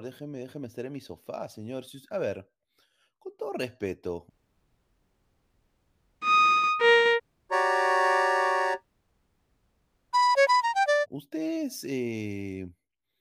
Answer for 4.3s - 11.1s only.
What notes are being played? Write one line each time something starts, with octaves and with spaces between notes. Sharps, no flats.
D#6
A#4
F#4 G4 C#5 D5 A#5
B5
C#5
B5
A#5
G5
D5